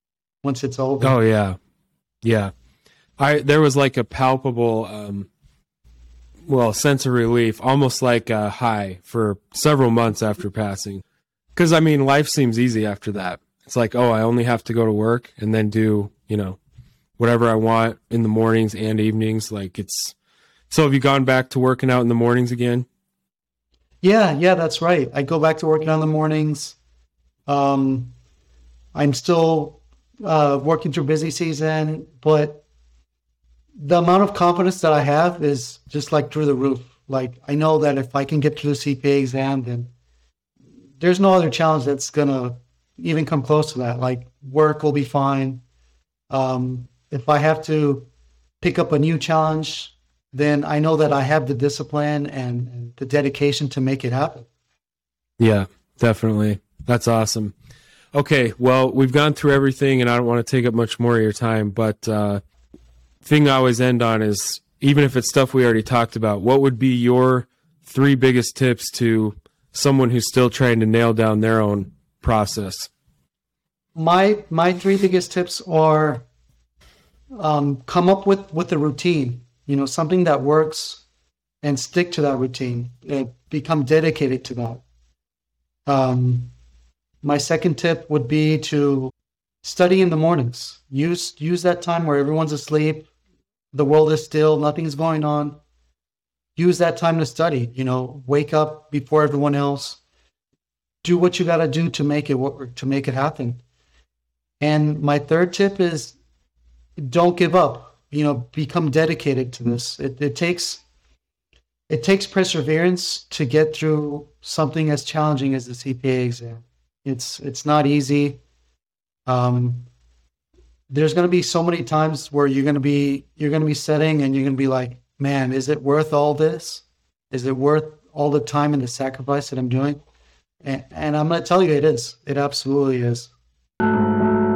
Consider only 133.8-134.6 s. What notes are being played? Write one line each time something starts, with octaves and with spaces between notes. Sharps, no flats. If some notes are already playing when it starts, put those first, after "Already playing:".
Already playing: G#2 F#3 A3 F#6
G#2
F#3 A3